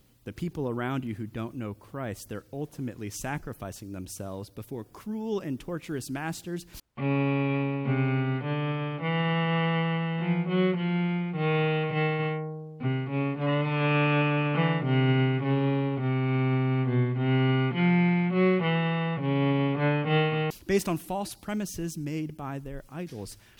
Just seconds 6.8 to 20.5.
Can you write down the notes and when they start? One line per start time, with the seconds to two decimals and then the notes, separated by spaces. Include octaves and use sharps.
6.99 C#3
7.86 C3
8.44 D3
9.02 E3
10.18 F3
10.48 F#3
10.77 F3
11.36 D#3
11.93 D#3
12.81 C3
13.10 C#3
13.38 D3
14.55 E3
14.85 C3
15.43 C#3
16.01 C3
16.89 B2
17.17 C3
17.75 F3
18.34 F#3
18.63 E3
19.21 C#3
19.79 D3
20.08 D#3